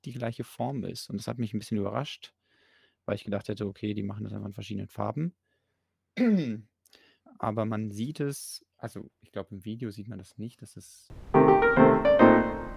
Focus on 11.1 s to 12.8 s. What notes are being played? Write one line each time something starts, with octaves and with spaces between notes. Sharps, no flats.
C3 D#3 A3 G4
G4
A#4
C3 D#3 A3 C5
D5
A#2 A3 C4 D#4 C5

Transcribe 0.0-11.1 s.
die gleiche Form ist. Und das hat mich ein bisschen überrascht, weil ich gedacht hätte, okay, die machen das einfach in verschiedenen Farben. Aber man sieht es, also ich glaube im Video sieht man das nicht, dass es,